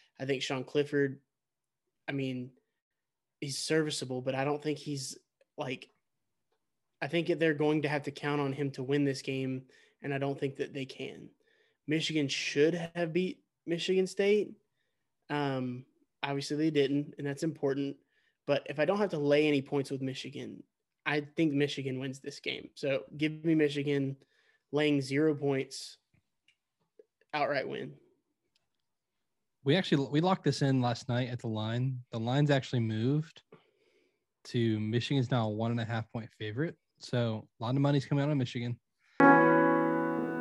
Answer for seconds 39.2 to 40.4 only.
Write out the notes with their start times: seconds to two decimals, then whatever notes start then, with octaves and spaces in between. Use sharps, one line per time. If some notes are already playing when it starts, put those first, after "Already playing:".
Already playing: E3 B3 C#4 F#4